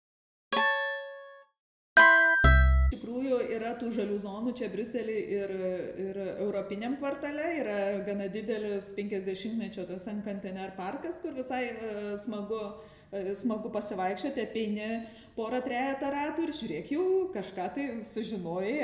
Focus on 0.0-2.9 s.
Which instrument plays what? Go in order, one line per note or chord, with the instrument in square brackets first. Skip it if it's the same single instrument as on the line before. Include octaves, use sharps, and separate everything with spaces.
[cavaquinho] C#5 A5
[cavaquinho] E4 B5 C6 [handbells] G6
[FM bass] C2 [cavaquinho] E5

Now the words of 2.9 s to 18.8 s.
tikrųjų yra tų žalių zonų čia Briuselį ir, ir Europiniam kvartale, yra gana didelis 50-mečio tas Ankantener parkas, kur visai e, smagu, smagu pasivaikščioti, apeini porą trejetą ratų ir žiūrėk jau kažką tai sužinojai